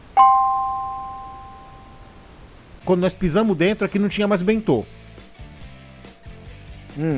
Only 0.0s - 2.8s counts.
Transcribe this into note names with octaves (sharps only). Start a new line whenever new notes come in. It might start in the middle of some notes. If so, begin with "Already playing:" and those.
G5 C6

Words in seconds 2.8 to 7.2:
Quando nós pisamos dentro é que não tinha mais bentô. Hum.